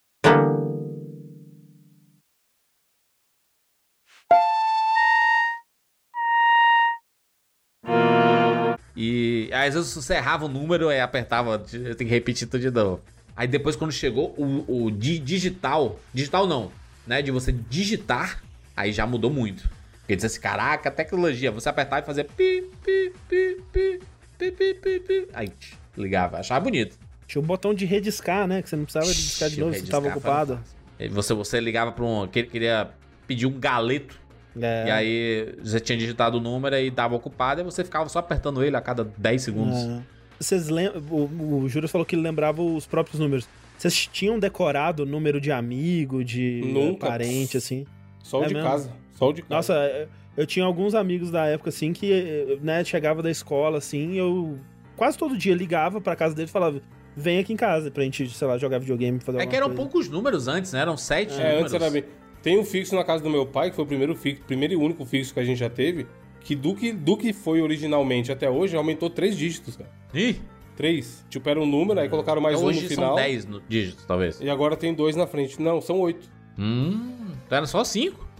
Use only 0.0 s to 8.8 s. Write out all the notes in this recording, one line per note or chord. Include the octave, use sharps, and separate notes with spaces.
D3 E3 G3 A#3 B3
F5 A5
A#5
A#5
B2 E3 A#3 F4